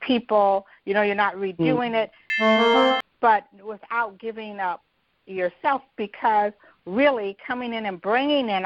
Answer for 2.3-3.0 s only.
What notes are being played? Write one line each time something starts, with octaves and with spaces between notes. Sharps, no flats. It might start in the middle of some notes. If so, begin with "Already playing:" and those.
Already playing: A6 C7 E7 G7
A3
A#3
C4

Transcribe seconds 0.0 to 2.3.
people. You know, you're not redoing mm-hmm. it,